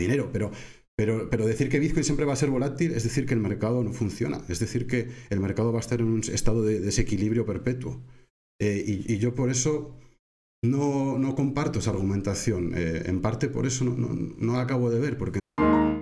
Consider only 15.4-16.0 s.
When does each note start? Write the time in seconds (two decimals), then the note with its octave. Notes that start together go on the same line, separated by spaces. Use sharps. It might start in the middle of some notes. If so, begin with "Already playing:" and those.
15.58 D#2 D#3 G#3 C6
15.73 A#5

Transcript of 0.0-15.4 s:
dinero. Pero pero, pero, decir que Bitcoin siempre va a ser volátil es decir que el mercado no funciona, es decir que el mercado va a estar en un estado de desequilibrio perpetuo. Eh, y, yo por eso no, no comparto esa argumentación, eh, en parte por eso no, no, la acabo de ver, porque